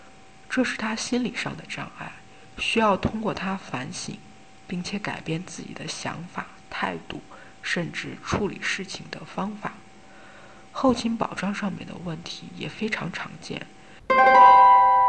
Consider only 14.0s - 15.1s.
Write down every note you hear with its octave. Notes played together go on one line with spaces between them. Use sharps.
C5
G5
C5
B5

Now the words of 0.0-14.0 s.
这是他心理上的障碍，需要通过他反省，并且改变自己的想法、态度，甚至处理事情的方法。后勤保障上面的问题也非常常见。